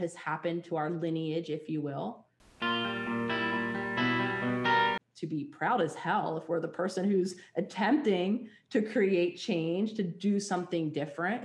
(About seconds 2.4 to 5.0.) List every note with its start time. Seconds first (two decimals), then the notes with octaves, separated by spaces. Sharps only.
2.62 A#2 F4
2.85 G3
3.07 A#2
3.29 G3 E4
3.52 A#2
3.75 G3
3.97 B2 E4
4.19 G3
4.42 B2
4.65 G3 A#4